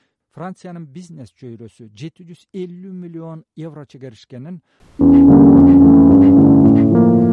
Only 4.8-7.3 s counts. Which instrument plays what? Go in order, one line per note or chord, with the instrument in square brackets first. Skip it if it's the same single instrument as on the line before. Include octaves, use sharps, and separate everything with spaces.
[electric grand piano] E2 [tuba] C#4
[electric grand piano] D3 G3 A#3
F2
E3 A3
G2
D3 A3 E4
A2
F3 A#3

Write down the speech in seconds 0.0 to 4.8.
франциянын бизнес чөйрөсү жети жүз элүү миллион евро чегеришкенин